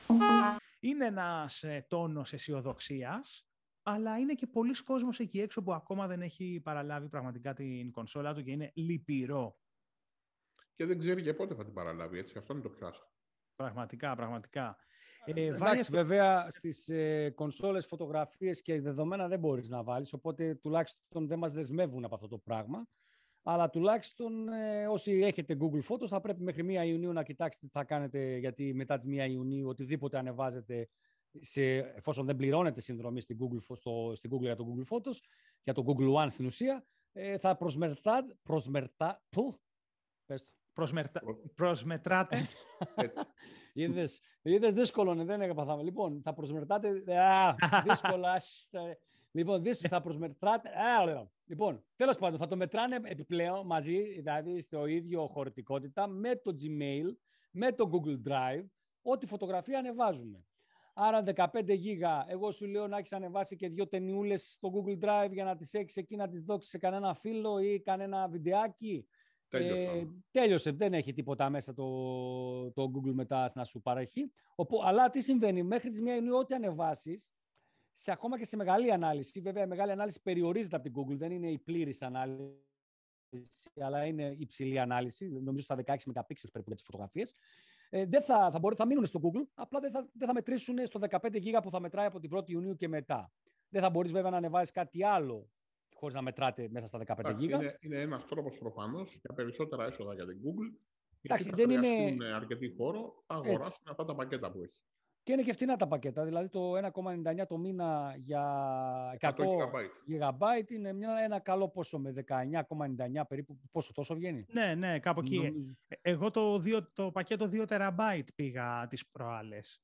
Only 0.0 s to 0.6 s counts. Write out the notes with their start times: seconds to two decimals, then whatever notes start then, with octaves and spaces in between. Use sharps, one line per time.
0.10 A#3
0.20 G#4
0.29 A#3
0.41 G#3